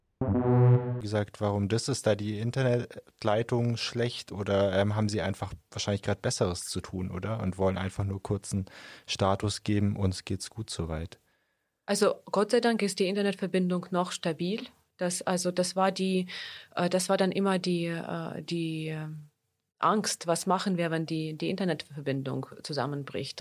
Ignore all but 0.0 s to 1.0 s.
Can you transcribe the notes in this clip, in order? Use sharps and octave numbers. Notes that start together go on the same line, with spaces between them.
C3
G2
B2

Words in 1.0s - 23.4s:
gesagt. Warum das? Ist da die Internetleitung schlecht oder ähm, haben sie einfach wahrscheinlich gerade Besseres zu tun, oder? Und wollen einfach nur kurzen Status geben, uns geht's gut soweit. Also Gott sei Dank ist die Internetverbindung noch stabil. Das, also das war die, äh, das war dann immer die, äh, die äh, Angst, was machen wir, wenn die, die Internetverbindung zusammenbricht.